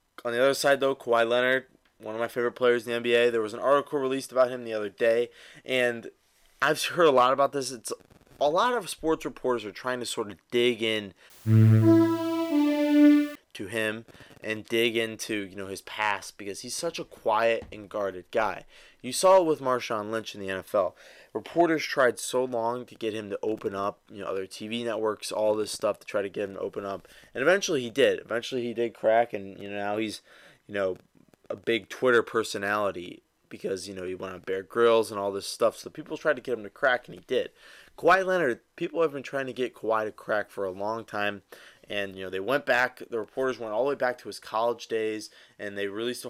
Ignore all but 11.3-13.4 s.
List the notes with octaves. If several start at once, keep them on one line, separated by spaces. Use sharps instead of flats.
A2
E4
D4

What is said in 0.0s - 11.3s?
on the other side, though, Kawhi Leonard, one of my favorite players in the NBA. There was an article released about him the other day, and I've heard a lot about this. It's a lot of sports reporters are trying to sort of dig in